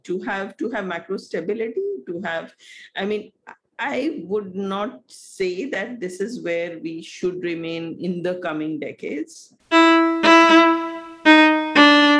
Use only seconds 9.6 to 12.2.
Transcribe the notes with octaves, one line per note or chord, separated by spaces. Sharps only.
E4
E4
D#4
D4